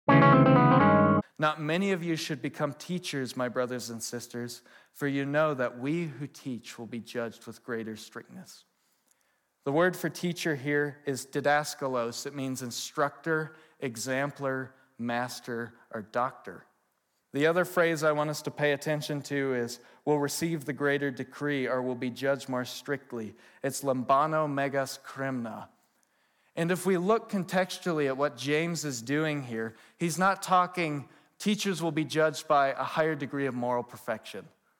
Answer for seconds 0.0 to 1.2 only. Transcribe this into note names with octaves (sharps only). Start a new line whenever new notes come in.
D2 C#3 E3 C#4
C#4
C4
C4
B3
C4
G2 D#3 G#3 C#4